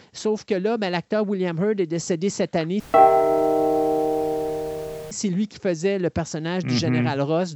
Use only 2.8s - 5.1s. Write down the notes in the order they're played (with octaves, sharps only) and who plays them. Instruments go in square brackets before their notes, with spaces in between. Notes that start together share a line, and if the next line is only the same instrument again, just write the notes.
[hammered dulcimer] D#3 [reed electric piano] G4 E5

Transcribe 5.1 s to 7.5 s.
C'est lui qui faisait le personnage du mhm. général Ross.